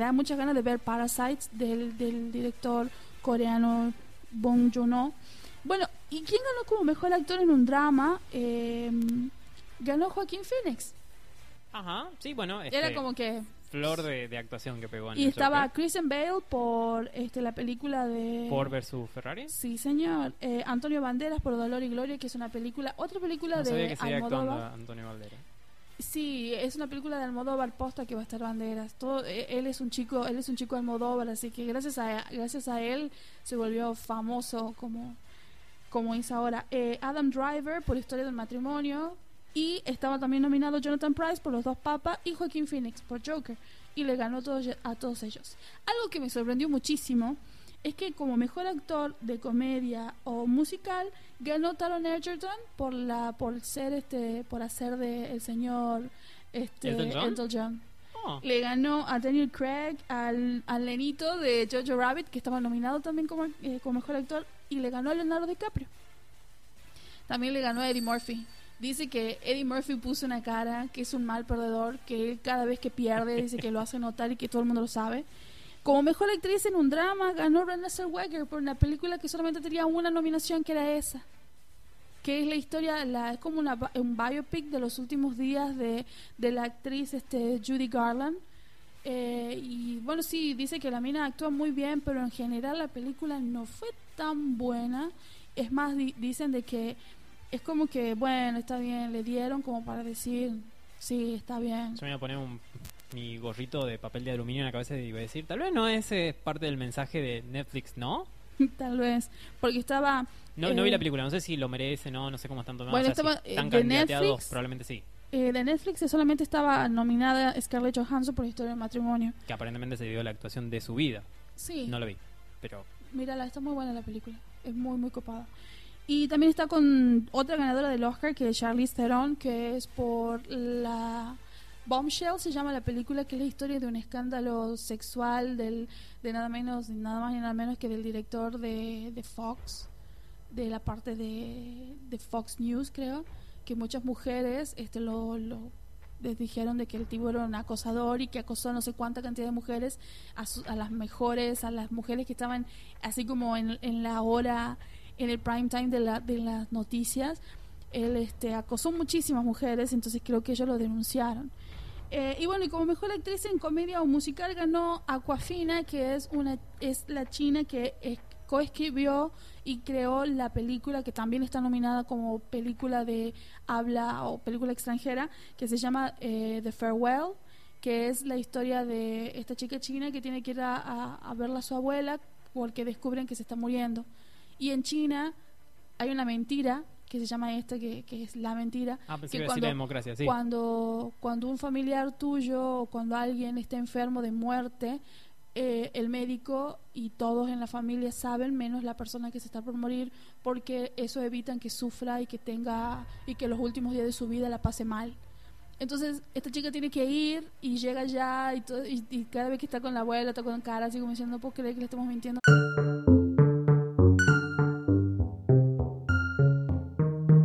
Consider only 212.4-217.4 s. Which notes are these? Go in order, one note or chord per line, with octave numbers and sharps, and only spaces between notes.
F#6
D3 F6
D3
F2
D3
D3
F#2
F#6
D3 F6
D3
G2
E2
C3
E2
F2 F6
C#3
F2
D#3
D#3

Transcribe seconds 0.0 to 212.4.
da muchas ganas de ver Parasites del, del director coreano Bong Joon-ho. Bueno, ¿y quién ganó como mejor actor en un drama? Eh, ganó Joaquín Phoenix. Ajá, sí, bueno. Este, Era como que... Flor de, de actuación que pegó en Y el estaba Joker. Christian Bale por este la película de... Ford versus Ferrari. Sí, señor. Eh, Antonio Banderas por Dolor y Gloria, que es una película... Otra película No de Almodóvar. Antonio Valdera. Sí, es una película de Almodóvar posta que va a estar Banderas. Todo, eh, él es un chico, él es un chico Almodóvar, así que gracias a gracias a él se volvió famoso como como es ahora. Eh, Adam Driver por Historia del matrimonio y estaba también nominado Jonathan Price por Los dos papas y Joaquín Phoenix por Joker y le ganó todos, a todos ellos. Algo que me sorprendió muchísimo es que como mejor actor de comedia o musical ganó Taron Egerton por la por ser este por hacer de el señor este ¿Elton John? Elton John. Oh, Le ganó a Daniel Craig, al, al nenito de Jojo Rabbit, que estaba nominado también como, eh, como mejor actor, y le ganó a Leonardo DiCaprio. También le ganó a Eddie Murphy. Dice que Eddie Murphy puso una cara, que es un mal perdedor, que él cada vez que pierde dice que lo hace notar y que todo el mundo lo sabe. Como mejor actriz en un drama ganó Renée Zellweger por una película que solamente tenía una nominación, que era esa. Que es la historia, la, es como una, un biopic de los últimos días de, la actriz este, Judy Garland. Eh, y bueno, sí, dice que la mina actúa muy bien, pero en general la película no fue tan buena. Es más, di- dicen de que es como que, bueno, está bien, le dieron como para decir, sí, está bien. yo me voy a poner un, mi gorrito de papel de aluminio en la cabeza y iba a decir, tal vez no es eh, parte del mensaje de Netflix, ¿no? Tal vez. Porque estaba... No, no eh, vi la película, no sé si lo merece, no, no sé cómo están tomando. Bueno, o sea, estaba, si eh, están de Netflix. probablemente sí. Eh, de Netflix solamente estaba nominada Scarlett Johansson por Historia del Matrimonio. Que aparentemente se dio la actuación de su vida. Sí. No lo vi, pero Mírala, está muy buena la película. Es muy, muy copada. Y también está con otra ganadora del Oscar, que es Charlize Theron, que es por la... Bombshell se llama la película, que es la historia de un escándalo sexual del, de nada menos, nada más y nada menos que del director de, de Fox, de la parte de, de Fox News, creo, que muchas mujeres este, lo, lo les dijeron de que el tipo era un acosador y que acosó no sé cuánta cantidad de mujeres, a, su- a las mejores, a las mujeres que estaban así como en, en la hora, en el prime time de, la, de las noticias. Él este, acosó muchísimas mujeres, entonces creo que ellos lo denunciaron. Eh, y bueno, y como mejor actriz en comedia o musical ganó Aquafina, que es una es la china que es- coescribió y creó la película que también está nominada como película de habla o película extranjera, que se llama eh, The Farewell, que es la historia de esta chica china que tiene que ir a, a, a verla a su abuela porque descubren que se está muriendo. Y en China hay una mentira que se llama esta, que, que es la mentira, Ah, pensé que decir la democracia, sí. cuando, cuando un familiar tuyo o cuando alguien está enfermo de muerte, eh, el médico y todos en la familia saben, menos la persona que se está por morir, porque eso evitan que sufra y que tenga y que los últimos días de su vida la pase mal. Entonces, esta chica tiene que ir y llega allá y, todo, y, y cada vez que está con la abuela, está con cara así como diciendo, no puedo creer que le estamos mintiendo